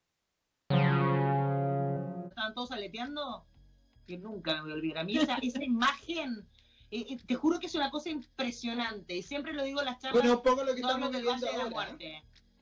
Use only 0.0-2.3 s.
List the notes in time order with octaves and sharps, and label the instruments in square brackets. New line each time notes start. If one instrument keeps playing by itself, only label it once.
[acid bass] C#3 [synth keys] F3 F#3